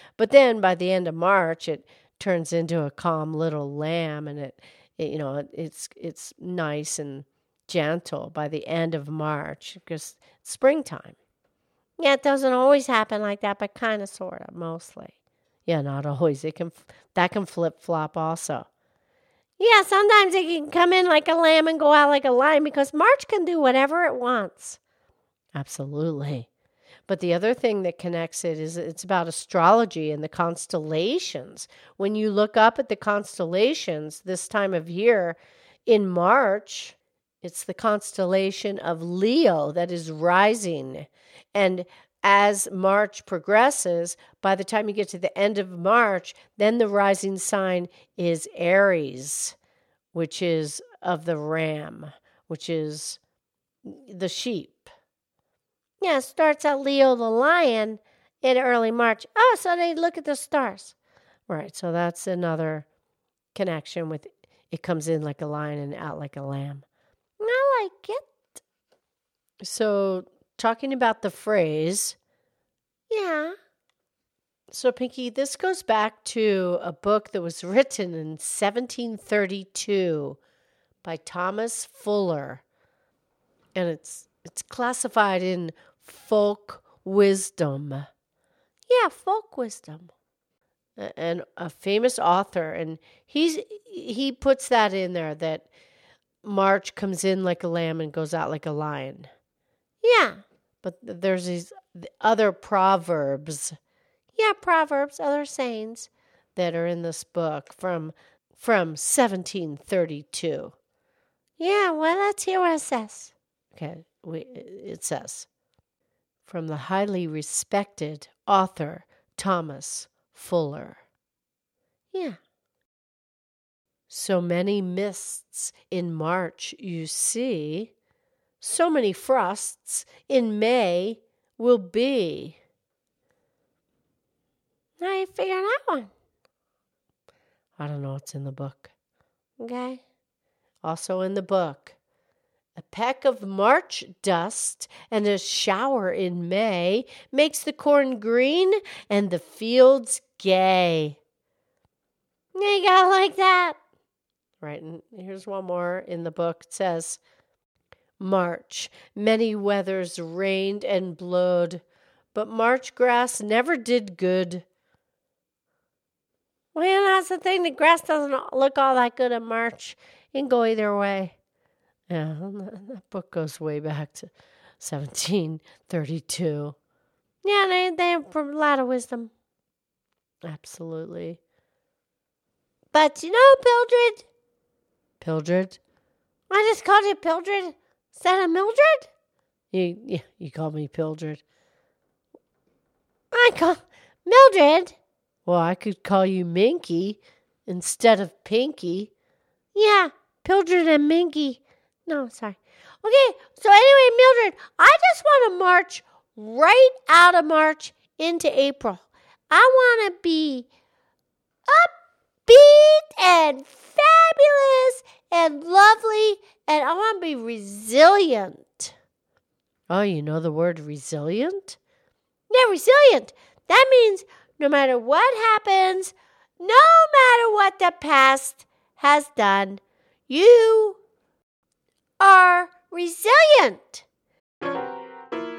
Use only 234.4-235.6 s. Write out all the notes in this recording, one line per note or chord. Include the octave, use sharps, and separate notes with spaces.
F3 C#4 D4 F4 C#5
C4 F#4 G4 A#4 B4
A#3 E4 F4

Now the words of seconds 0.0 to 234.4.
But then by the end of March it turns into a calm little lamb and it, it you know, it, it's it's nice and gentle by the end of March because springtime. Yeah, it doesn't always happen like that, but kind of, sort of, mostly. Yeah, not always. It can that can flip flop also. Yeah, sometimes it can come in like a lamb and go out like a lion because March can do whatever it wants. Absolutely. But the other thing that connects it is it's about astrology and the constellations. When you look up at the constellations this time of year in March, it's the constellation of Leo that is rising. And as March progresses, by the time you get to the end of March, then the rising sign is Aries, which is of the ram, which is the sheep. Yeah, it starts out Leo the lion in early March. Oh, so they look at the stars. Right, so that's another connection with it comes in like a lion and out like a lamb. I like it. So, talking about the phrase, Yeah. so Pinky, this goes back to a book that was written in 1732 by Thomas Fuller. And it's it's classified in folk wisdom. Yeah, folk wisdom. And a famous author, and he's he puts that in there that March comes in like a lamb and goes out like a lion. Yeah. But there's these other proverbs. Yeah, proverbs, other sayings that are in this book from from 1732. Yeah, well, let's hear what it says. Okay, we, it says from the highly respected author Thomas Fuller. Yeah. So many mists in March you see, so many frosts in May will be. How you figure that one? I don't know what's in the book. Okay. Also in the book, a peck of March dust and a shower in May makes the corn green and the fields gay. You gotta like that. Right, and here's one more in the book. It says, March, many weathers rained and blowed, but March grass never did good. Well, that's the thing. The grass doesn't look all that good in March. It can go either way. Yeah, that book goes way back to 1732. Yeah, they, they have a lot of wisdom. Absolutely. But you know, Pildred? Pildred? I just called you Pildred instead a Mildred? You, yeah, you call me Pildred. I call Mildred. Well, I could call you Minky instead of Pinky. Yeah, Pildred and Minky. No, sorry. Okay, so anyway, Mildred, I just want to march right out of March into April. I want to be upbeat and fabulous and lovely, and I want to be resilient. Oh, you know the word resilient? Yeah, resilient. That means no matter what happens, no matter what the past has done, you are resilient.